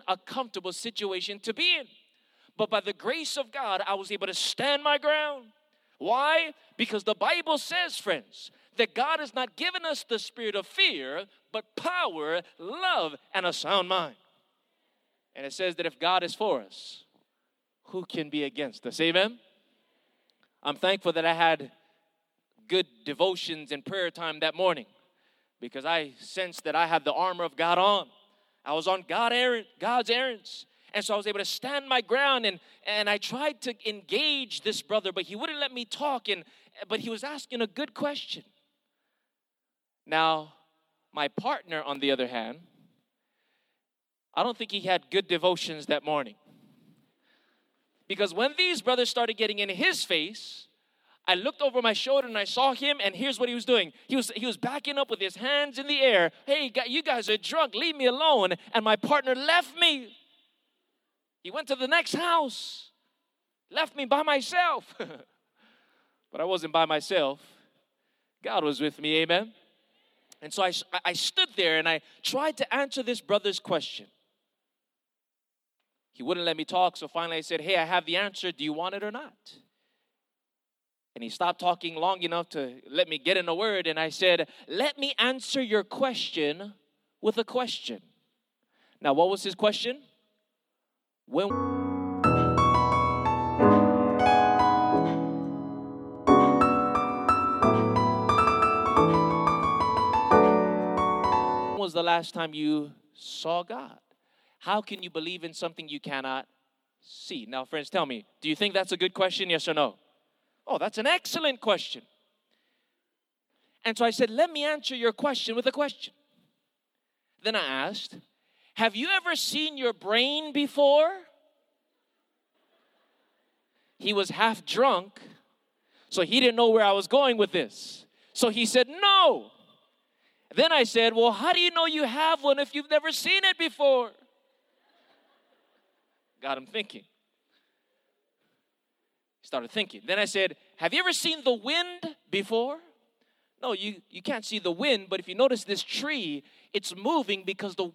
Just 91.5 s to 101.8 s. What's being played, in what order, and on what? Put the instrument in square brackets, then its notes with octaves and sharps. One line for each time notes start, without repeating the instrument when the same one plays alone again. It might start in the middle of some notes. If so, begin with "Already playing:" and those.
Already playing: [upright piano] F#2 B3 [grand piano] C#6
[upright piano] E2 B2 F#3 B3 D4 [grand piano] E6
[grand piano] C#6
B5
C#6
A5
[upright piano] G#2 G#3 B3 D4
[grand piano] F#5
G#5
B5
[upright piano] E3 G#3 C#4
[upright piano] C#3 G#3 B3 D4 F#4 [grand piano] C#6
[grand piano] E6
D6
E6
[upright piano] A2 F#3 B3 E4 [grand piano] D6
[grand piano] B5
D6
E6
D6
E6
C#6
[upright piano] E3 A3 D4 A4 [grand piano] D6
[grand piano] B5
C#6
D6
C#6
B5
B5
A5
[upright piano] F#3 A3 D4 F#4 B4 [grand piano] D6
[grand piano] C#6
B5
A5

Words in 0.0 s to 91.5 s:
a comfortable situation to be in. But by the grace of God, I was able to stand my ground. Why? Because the Bible says, friends, that God has not given us the spirit of fear, but power, love, and a sound mind. And it says that if God is for us, who can be against us? Amen? I'm thankful that I had good devotions and prayer time that morning because I sensed that I had the armor of God on. I was on God errand, God's errands. And so I was able to stand my ground and, and I tried to engage this brother, but he wouldn't let me talk. And, but he was asking a good question. Now, my partner, on the other hand, I don't think he had good devotions that morning. Because when these brothers started getting in his face, I looked over my shoulder and I saw him, and here's what he was doing. He was, he was backing up with his hands in the air. Hey, you guys are drunk, leave me alone. And my partner left me. He went to the next house, left me by myself. but I wasn't by myself, God was with me, amen. And so I, I stood there and I tried to answer this brother's question. He wouldn't let me talk, so finally I said, Hey, I have the answer. Do you want it or not? And he stopped talking long enough to let me get in a word, and I said, Let me answer your question with a question. Now, what was his question? When